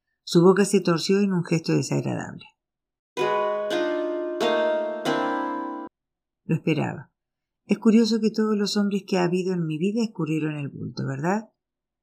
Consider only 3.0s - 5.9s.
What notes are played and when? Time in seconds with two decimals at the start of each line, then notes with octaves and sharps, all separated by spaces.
3.17 G#3 F#4 B4
3.70 D4 D#4 F4
4.41 A3 A#3 D#4 F5
5.05 A#3 C4 D4 E4